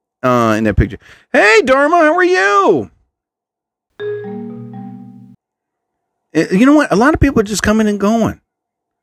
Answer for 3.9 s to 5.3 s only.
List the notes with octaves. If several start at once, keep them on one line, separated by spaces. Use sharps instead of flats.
A#2 G#4
G3 A#3
B2
G3 B3
B2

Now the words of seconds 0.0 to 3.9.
uh, in that picture. Hey, Dharma, how are you?